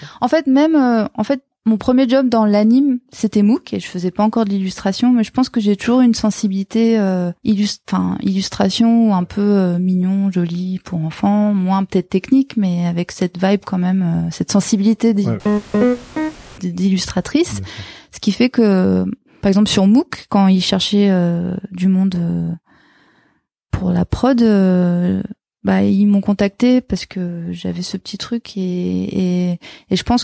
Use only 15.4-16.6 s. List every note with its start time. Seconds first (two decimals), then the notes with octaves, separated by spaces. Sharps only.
15.45 G#3
15.74 G#3
15.81 B3
16.16 D#4